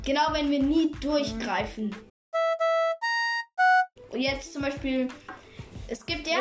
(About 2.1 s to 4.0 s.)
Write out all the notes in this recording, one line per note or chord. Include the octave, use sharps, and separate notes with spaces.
E5
E5
A#5
F#5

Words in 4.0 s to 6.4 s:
Und jetzt zum Beispiel, es gibt ja.